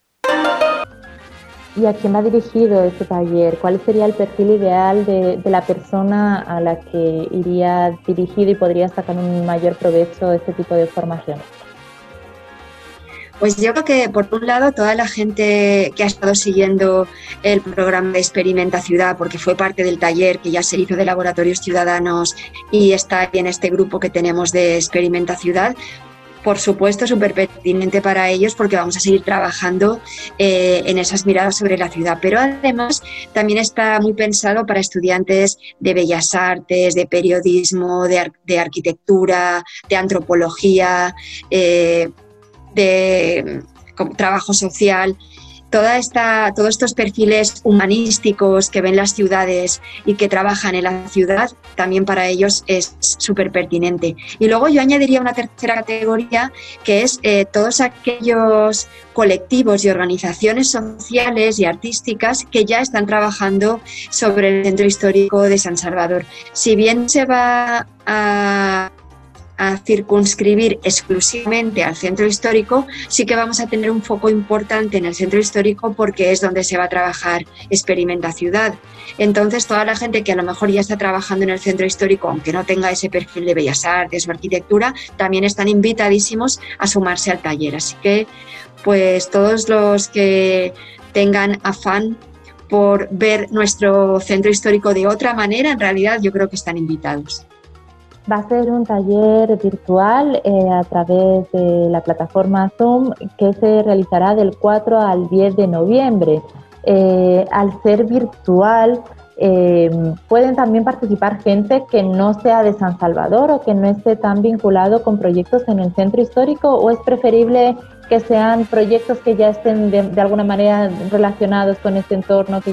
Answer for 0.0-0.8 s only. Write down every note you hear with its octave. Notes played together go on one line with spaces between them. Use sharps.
C5
F3 C4 D#4 D5
F5
D#5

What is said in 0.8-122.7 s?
¿Y a quién va dirigido este taller? ¿Cuál sería el perfil ideal de, la persona a la que iría dirigido y podría sacar un mayor provecho este tipo de formación? Pues yo creo que por un lado toda la gente que ha estado siguiendo el programa de Experimenta Ciudad, porque fue parte del taller que ya se hizo de Laboratorios Ciudadanos y está en este grupo que tenemos de Experimenta Ciudad, por supuesto, súper pertinente para ellos porque vamos a seguir trabajando eh, en esas miradas sobre la ciudad. Pero además también está muy pensado para estudiantes de bellas artes, de periodismo, de, arquitectura, de antropología, eh, de trabajo social toda esta, todos estos perfiles humanísticos que ven las ciudades y que trabajan en la ciudad, también para ellos es súper pertinente. Y luego yo añadiría una tercera categoría que es eh, todos aquellos colectivos y organizaciones sociales y artísticas que ya están trabajando sobre el centro histórico de San Salvador. Si bien se va a a circunscribir exclusivamente al centro histórico, sí que vamos a tener un foco importante en el centro histórico porque es donde se va a trabajar Experimenta Ciudad. Entonces, toda la gente que a lo mejor ya está trabajando en el centro histórico, aunque no tenga ese perfil de bellas artes o arquitectura, también están invitadísimos a sumarse al taller. Así que, pues todos los que tengan afán por ver nuestro centro histórico de otra manera, en realidad yo creo que están invitados. Va a ser un taller virtual eh, a través de la plataforma Zoom que se realizará del 4 al 10 de noviembre. Eh, al ser virtual, eh, pueden también participar gente que no sea de San Salvador o que no esté tan vinculado con proyectos en el centro histórico o es preferible que sean proyectos que ya estén de, de alguna manera relacionados con este entorno, que